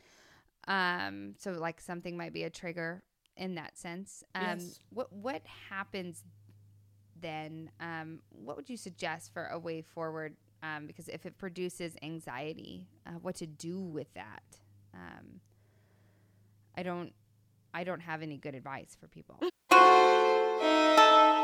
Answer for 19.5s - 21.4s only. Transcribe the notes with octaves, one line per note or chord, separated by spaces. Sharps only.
A3 F4 F#4 C5
D#4 E5
A4